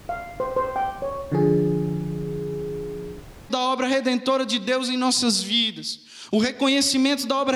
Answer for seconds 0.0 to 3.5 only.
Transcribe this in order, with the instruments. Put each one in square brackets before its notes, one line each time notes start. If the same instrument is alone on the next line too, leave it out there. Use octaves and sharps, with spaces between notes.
[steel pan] F5
C5
C5
G5
C#5
[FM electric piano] D3 F3 G#4